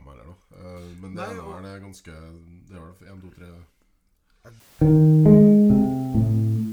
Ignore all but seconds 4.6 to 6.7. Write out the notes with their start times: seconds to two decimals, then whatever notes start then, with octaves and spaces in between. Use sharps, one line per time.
4.81 D#3
5.26 G#3
5.70 C3
6.14 A2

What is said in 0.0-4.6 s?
meg. Eller, da. Eh, Men det Nei, og- her det er ganske Det er vel én, to, tre Jeg